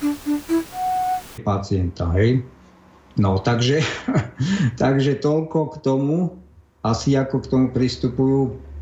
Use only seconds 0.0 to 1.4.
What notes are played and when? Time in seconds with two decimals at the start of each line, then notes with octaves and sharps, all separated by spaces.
0.02 D4
0.26 D4
0.49 E4
0.73 F#5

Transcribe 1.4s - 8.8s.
pacienta, hej? No, takže, takže toľko k tomu, asi ako k tomu pristupujú